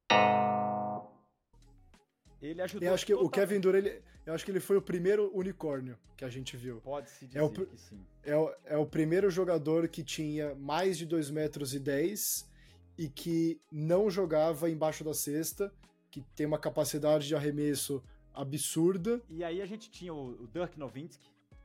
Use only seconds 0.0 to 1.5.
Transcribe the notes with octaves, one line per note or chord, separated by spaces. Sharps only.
G#2 C3 A4 B4 A#5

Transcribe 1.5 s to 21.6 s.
ele ajudou. Eu acho que totalmente. o Kevin Durant, ele, eu acho que ele foi o primeiro unicórnio que a gente viu. Pode se dizer é o, que sim. É o, é o primeiro jogador que tinha mais de 2 metros e 10 e que não jogava embaixo da cesta, que tem uma capacidade de arremesso absurda. E aí a gente tinha o, Dirk Nowitzki,